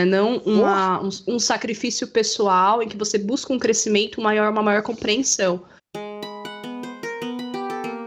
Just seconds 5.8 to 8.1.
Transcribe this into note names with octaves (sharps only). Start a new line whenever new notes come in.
G#3
B5
F#5
B3
C5
A#4
B3
B5
G4
A4
A#3